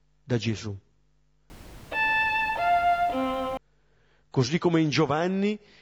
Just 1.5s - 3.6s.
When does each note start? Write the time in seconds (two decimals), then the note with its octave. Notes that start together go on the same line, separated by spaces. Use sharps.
1.92 A5
2.57 F5
3.12 C4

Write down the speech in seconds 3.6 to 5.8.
Così come in Giovanni